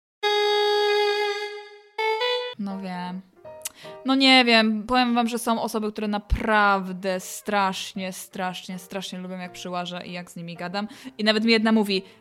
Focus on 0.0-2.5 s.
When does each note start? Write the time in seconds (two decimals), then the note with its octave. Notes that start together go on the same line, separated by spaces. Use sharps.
0.23 G#4
1.98 A4
2.20 B4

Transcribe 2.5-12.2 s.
No wiem. No nie wiem, powiem wam, że są osoby, które naprawdę strasznie, strasznie, strasznie lubią jak przyłażę i jak z nimi gadam. I nawet mi jedna mówi,